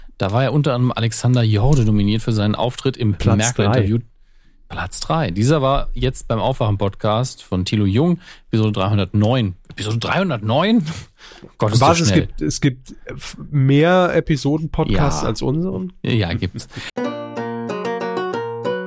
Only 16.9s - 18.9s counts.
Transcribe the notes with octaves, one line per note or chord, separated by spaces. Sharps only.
B3
A#2 D4
A#2 A#3
F#3 G#3
A#3
F#3 A#3
F#4
A#2 A#4
F#3 B4